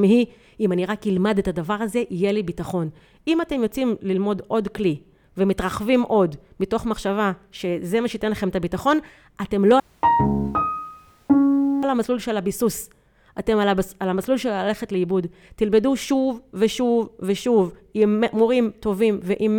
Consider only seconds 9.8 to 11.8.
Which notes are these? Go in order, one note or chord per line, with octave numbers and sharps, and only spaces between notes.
A#5
C#2
D#6
C#4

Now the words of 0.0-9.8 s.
היא, אם אני רק אלמד את הדבר הזה, יהיה לי ביטחון. אם אתם יוצאים ללמוד עוד כלי, ומתרחבים עוד, מתוך מחשבה שזה מה שייתן לכם את הביטחון, אתם לא